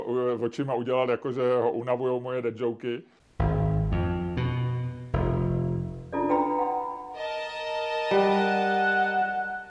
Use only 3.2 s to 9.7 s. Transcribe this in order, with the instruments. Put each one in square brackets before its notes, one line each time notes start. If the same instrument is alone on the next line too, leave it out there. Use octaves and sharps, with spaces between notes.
[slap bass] G#1
F2
B2
F1
[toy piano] D4 E4 F4 A4 D5
B4 G5 A#5 B5
F#5 B5
[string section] A#4 D#5 A5
[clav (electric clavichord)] G3 [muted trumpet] F#5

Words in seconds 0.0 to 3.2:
uh, očima udělali, jako že ho unavujou moje dead joky.